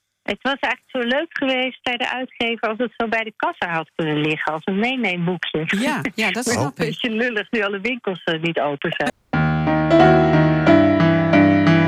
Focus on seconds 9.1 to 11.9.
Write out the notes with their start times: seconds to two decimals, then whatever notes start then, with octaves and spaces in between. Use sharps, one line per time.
9.33 D#2
9.67 D#3
9.91 E4
9.99 D#2 F#4
10.33 D#3
10.66 G2 E4
11.00 E3
11.33 G2
11.67 E3